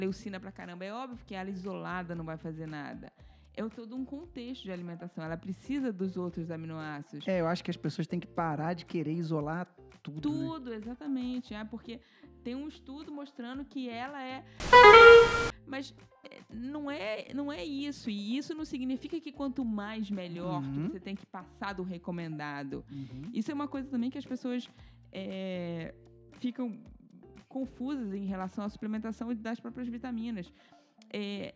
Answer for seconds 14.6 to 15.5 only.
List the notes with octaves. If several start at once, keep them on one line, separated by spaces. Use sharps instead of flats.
B4
G#4
A#4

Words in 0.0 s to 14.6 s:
a leucina pra caramba. É óbvio que ela isolada não vai fazer nada. É todo um contexto de alimentação. Ela precisa dos outros aminoácidos. É, eu acho que as pessoas têm que parar de querer isolar tudo. né? Tudo, exatamente. É, porque tem um estudo mostrando que ela é.